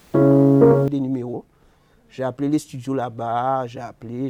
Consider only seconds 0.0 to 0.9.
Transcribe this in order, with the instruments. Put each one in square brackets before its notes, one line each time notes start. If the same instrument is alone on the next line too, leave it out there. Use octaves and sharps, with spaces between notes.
[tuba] C#3 [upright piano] C#4 E4
[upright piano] A#3
C#4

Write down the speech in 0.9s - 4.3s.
des numéros. J'ai appelé les studios là-bas, j'ai appelé,